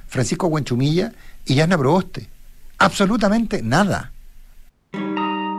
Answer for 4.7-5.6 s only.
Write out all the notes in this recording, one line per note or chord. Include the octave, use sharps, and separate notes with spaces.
G3 D#4 C#5
A#5 D#6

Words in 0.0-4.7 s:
Francisco Huenchumilla y Yasna Proboste? Absolutamente nada